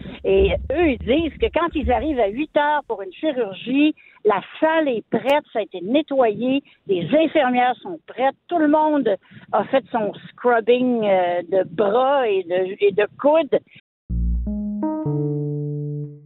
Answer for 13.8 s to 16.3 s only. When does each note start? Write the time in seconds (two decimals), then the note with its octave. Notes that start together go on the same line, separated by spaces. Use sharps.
14.10 A#1
14.47 G#3
14.83 D#4
15.06 D3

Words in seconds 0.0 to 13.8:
Et eux, ils disent que quand ils arrivent à 8 heures pour une chirurgie, la salle est prête, ça a été nettoyé, les infirmières sont prêtes, tout le monde a fait son scrubbing euh, de bras et de, et de coudes,